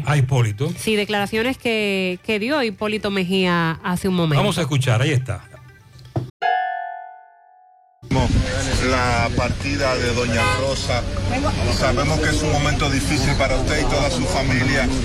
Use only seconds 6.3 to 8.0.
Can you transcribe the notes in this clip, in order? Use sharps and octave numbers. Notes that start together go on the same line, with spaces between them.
F5 F#5 G#5 A5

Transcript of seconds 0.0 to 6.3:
A Hipólito. Sí, declaraciones que, que dio Hipólito Mejía hace un momento. Vamos a escuchar, ahí está.